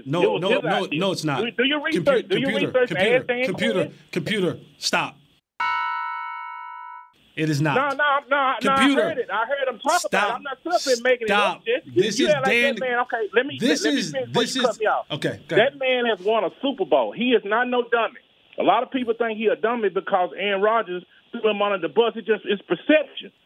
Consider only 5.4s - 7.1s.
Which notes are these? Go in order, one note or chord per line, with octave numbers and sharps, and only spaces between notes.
A#5 B5 E6 F#6 C#7